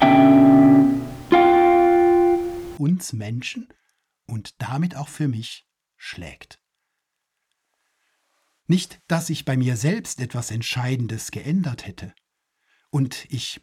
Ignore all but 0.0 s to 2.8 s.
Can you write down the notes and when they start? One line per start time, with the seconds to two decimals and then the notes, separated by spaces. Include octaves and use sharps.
0.02 B2 D3 C#4 E5 G5
1.32 F4 F5 G5